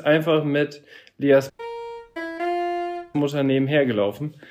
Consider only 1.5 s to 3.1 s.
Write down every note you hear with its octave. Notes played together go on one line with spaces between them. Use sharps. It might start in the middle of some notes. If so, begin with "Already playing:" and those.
A#4
E4
F4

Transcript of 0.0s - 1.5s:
einfach mit Lias